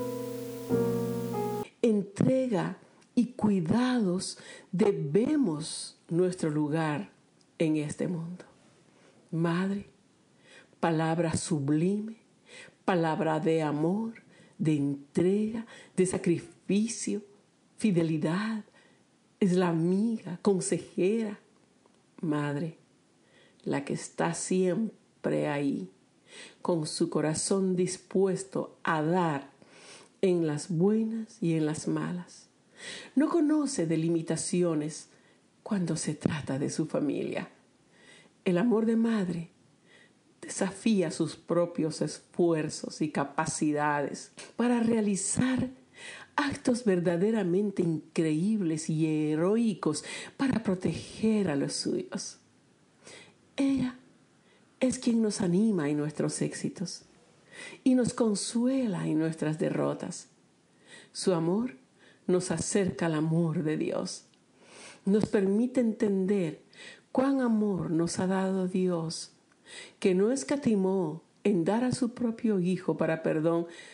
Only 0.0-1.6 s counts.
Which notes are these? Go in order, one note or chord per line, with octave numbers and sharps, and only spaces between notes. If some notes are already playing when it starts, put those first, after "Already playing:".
Already playing: B2 A3 C4 A#4 B4
B2 F#3 A#3 A#4
G#4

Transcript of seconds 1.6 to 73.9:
entrega y cuidados debemos nuestro lugar en este mundo. Madre, palabra sublime, palabra de amor, de entrega, de sacrificio, fidelidad, es la amiga, consejera, madre, la que está siempre ahí, con su corazón dispuesto a dar en las buenas y en las malas. No conoce de limitaciones cuando se trata de su familia. El amor de madre desafía sus propios esfuerzos y capacidades para realizar actos verdaderamente increíbles y heroicos para proteger a los suyos. Ella es quien nos anima en nuestros éxitos y nos consuela en nuestras derrotas. Su amor nos acerca al amor de Dios. Nos permite entender cuán amor nos ha dado Dios, que no escatimó en dar a su propio Hijo para perdón